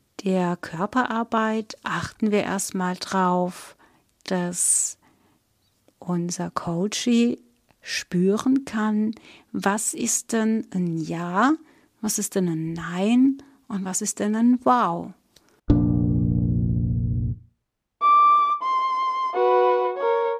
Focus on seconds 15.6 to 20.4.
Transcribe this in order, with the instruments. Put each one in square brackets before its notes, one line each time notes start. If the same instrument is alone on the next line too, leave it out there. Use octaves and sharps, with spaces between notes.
[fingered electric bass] F1 A#1 A#2 D4
[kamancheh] D6
C6
F#4 B4
A#4 C#5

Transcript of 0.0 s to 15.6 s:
der Körperarbeit achten wir erstmal drauf, dass unser Coachie spüren kann, was ist denn ein Ja, was ist denn ein Nein und was ist denn ein Wow.